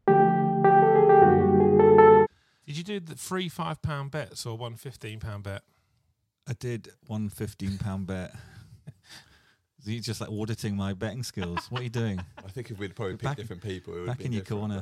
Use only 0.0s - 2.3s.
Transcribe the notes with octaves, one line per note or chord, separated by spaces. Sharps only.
D3 F3 A3 G4
G4
A4
G#4
G4
F#2 D3 G3 A#3 D#4 F#4
G4
G#4
A4
A4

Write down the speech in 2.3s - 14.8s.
Did you do the free five pound bets or one fifteen pound bet? I did one fifteen pound bet. He's just like auditing my betting skills. What are you doing? I think if we'd probably picked different people, it would Back in your corner.